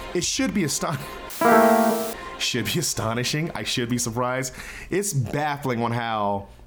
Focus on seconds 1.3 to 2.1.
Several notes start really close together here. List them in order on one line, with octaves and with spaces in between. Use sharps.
E4 A#3 G4 A3